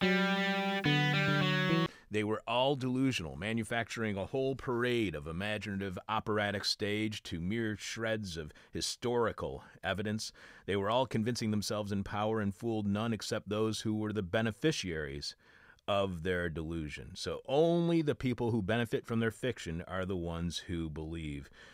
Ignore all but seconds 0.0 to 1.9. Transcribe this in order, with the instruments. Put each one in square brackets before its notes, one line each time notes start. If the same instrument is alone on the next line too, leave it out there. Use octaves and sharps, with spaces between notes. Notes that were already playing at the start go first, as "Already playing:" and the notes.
[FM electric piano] F#3 [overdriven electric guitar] G3
[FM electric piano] D3 [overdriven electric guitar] B3
[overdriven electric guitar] G3
[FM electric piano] D3
[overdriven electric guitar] F#3
[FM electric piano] E3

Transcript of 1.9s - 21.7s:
They were all delusional, manufacturing a whole parade of imaginative operatic stage to mere shreds of historical evidence. They were all convincing themselves in power and fooled none except those who were the beneficiaries of their delusion. So only the people who benefit from their fiction are the ones who believe.